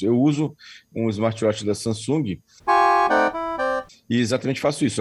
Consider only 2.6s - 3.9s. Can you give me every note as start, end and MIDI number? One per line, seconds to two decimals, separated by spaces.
2.68 3.07 65
2.68 3.07 67
2.68 3.07 80
2.68 3.07 85
3.10 3.27 57
3.10 3.27 60
3.10 3.27 63
3.10 3.27 74
3.10 3.27 78
3.10 3.27 79
3.34 3.56 64
3.58 3.79 60
3.58 3.79 74
3.58 3.79 79